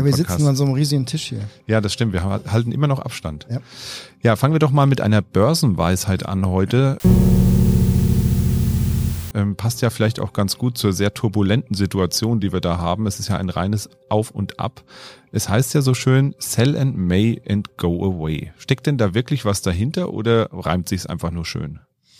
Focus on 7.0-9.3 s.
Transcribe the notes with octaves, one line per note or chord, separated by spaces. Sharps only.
F1 D2 A#2 F#3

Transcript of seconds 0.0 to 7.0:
Ja, wir Podcast. sitzen an so einem riesigen Tisch hier. Ja, das stimmt, wir halten immer noch Abstand. Ja, ja fangen wir doch mal mit einer Börsenweisheit an heute.